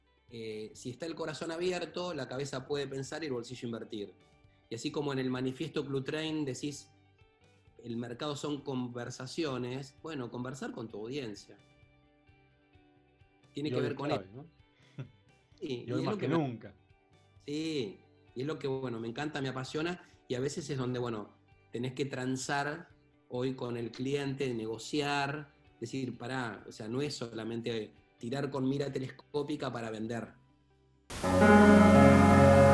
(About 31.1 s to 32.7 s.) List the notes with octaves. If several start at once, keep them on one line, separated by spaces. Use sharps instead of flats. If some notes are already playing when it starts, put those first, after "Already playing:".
F#2
G#3
F#2
F#2
C#3
F#2
C#3
C#3